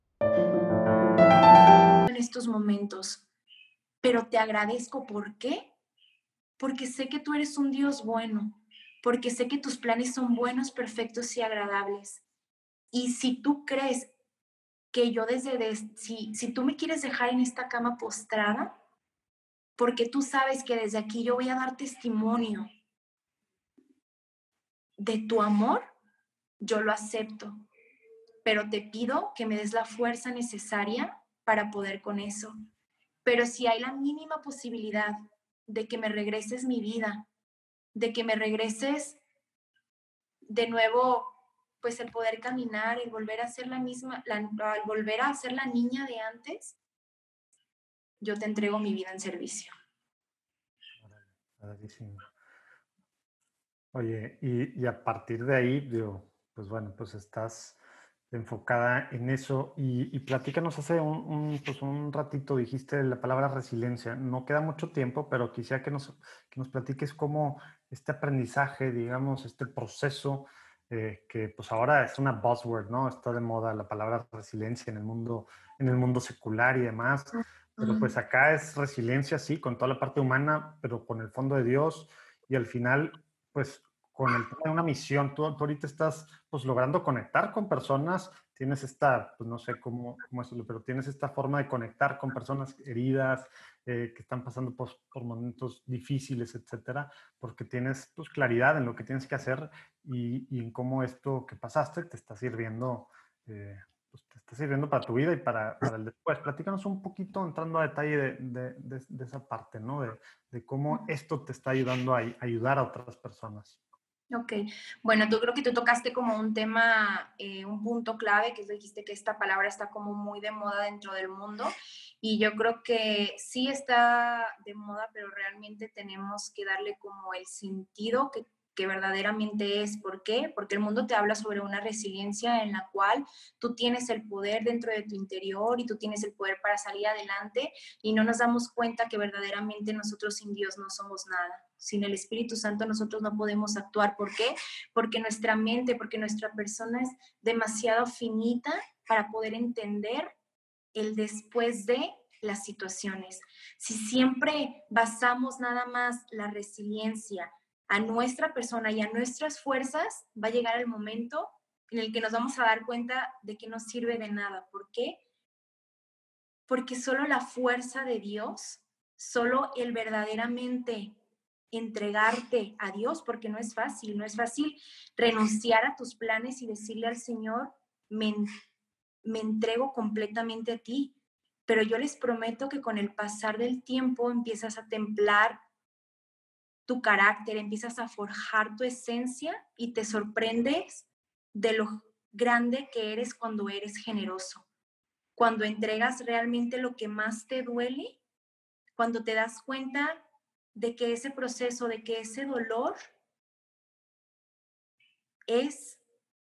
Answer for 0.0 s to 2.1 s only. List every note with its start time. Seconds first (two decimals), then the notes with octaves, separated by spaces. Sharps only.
0.21 A2 D5
0.37 F3
0.53 F3
0.70 A2
0.86 A2
1.02 F3
1.18 F2 E5
1.31 E3 G5
1.43 A5
1.51 F2 G5
1.67 G3 G5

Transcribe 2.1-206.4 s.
en estos momentos, pero te agradezco. ¿Por qué? Porque sé que tú eres un Dios bueno, porque sé que tus planes son buenos, perfectos y agradables. Y si tú crees que yo desde, si, si tú me quieres dejar en esta cama postrada, porque tú sabes que desde aquí yo voy a dar testimonio de tu amor, yo lo acepto, pero te pido que me des la fuerza necesaria para poder con eso. Pero si hay la mínima posibilidad de que me regreses mi vida, de que me regreses de nuevo pues el poder caminar, el volver a ser la misma, volver a ser la niña de antes, yo te entrego mi vida en servicio. Oye, y, a partir de ahí, digo, pues bueno, pues estás enfocada en eso y, platícanos hace un, pues un ratito dijiste la palabra resiliencia. No queda mucho tiempo, pero quisiera que nos, que nos platiques cómo este aprendizaje, digamos, este proceso eh, que pues ahora es una buzzword, ¿no? Está de moda la palabra resiliencia en el mundo, en el mundo secular y demás. Pero pues acá es resiliencia, sí, con toda la parte humana, pero con el fondo de Dios y al final, pues con el de una misión. Tú, ahorita estás pues logrando conectar con personas, tienes esta, pues no sé cómo, cómo es, pero tienes esta forma de conectar con personas heridas, eh, que están pasando por, por, momentos difíciles, etcétera, porque tienes pues claridad en lo que tienes que hacer y, y en cómo esto que pasaste te está sirviendo eh, pues, te está sirviendo para tu vida y para, para el después. Platícanos un poquito, entrando a detalle de, de, de, esa parte, ¿no? De, de, cómo esto te está ayudando a, ayudar a otras personas. Ok, bueno, tú creo que tú tocaste como un tema, eh, un punto clave, que dijiste que esta palabra está como muy de moda dentro del mundo y yo creo que sí está de moda, pero realmente tenemos que darle como el sentido que que verdaderamente es. ¿Por qué? Porque el mundo te habla sobre una resiliencia en la cual tú tienes el poder dentro de tu interior y tú tienes el poder para salir adelante y no nos damos cuenta que verdaderamente nosotros sin Dios no somos nada. Sin el Espíritu Santo nosotros no podemos actuar. ¿Por qué? Porque nuestra mente, porque nuestra persona es demasiado finita para poder entender el después de las situaciones. Si siempre basamos nada más la resiliencia a nuestra persona y a nuestras fuerzas, va a llegar el momento en el que nos vamos a dar cuenta de que no sirve de nada. ¿Por qué? Porque solo la fuerza de Dios, solo el verdaderamente entregarte a Dios, porque no es fácil, no es fácil renunciar a tus planes y decirle al Señor, me, me entrego completamente a ti. Pero yo les prometo que con el pasar del tiempo empiezas a templar tu carácter, empiezas a forjar tu esencia y te sorprendes de lo grande que eres cuando eres generoso, cuando entregas realmente lo que más te duele, cuando te das cuenta de que ese proceso, de que ese dolor es